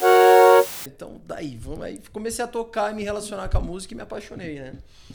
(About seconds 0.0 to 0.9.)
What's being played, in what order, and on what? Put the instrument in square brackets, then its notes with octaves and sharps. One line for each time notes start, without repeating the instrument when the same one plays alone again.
[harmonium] F#4 A#4 C#5 F#5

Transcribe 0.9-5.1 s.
Então, daí, vamos aí. Comecei a tocar e me relacionar com a música e me apaixonei, né?